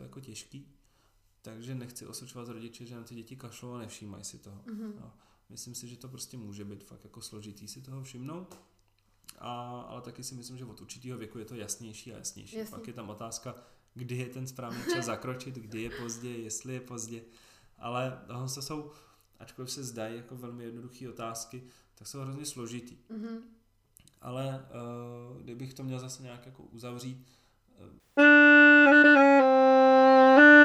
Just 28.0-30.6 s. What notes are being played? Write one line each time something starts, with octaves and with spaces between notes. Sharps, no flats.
D4
C#4
D4
D4
C#4
C4
D4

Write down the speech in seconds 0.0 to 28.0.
jako těžký, takže nechci osočovat rodiče, že na ty děti kašlou a nevšímají si toho. Mm-hmm. No, myslím si, že to prostě může být fakt jako složitý si toho všimnout a, ale taky si myslím, že od určitého věku je to jasnější a jasnější. Jasný. Pak je tam otázka, kdy je ten správný čas zakročit, kdy je pozdě, jestli je pozdě. Ale tohle jsou, ačkoliv se zdají jako velmi jednoduché otázky, tak jsou hrozně složitý. Mm-hmm. Ale uh, kdybych to měl zase nějak jako uzavřít, uh,